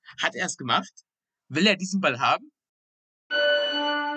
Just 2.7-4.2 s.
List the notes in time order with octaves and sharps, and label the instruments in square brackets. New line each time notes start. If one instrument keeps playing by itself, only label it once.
[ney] D5 [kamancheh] F#6
[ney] D4